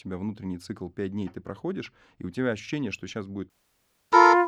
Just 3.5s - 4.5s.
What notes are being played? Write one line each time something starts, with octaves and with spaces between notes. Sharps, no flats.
F4 A4 A#4 B5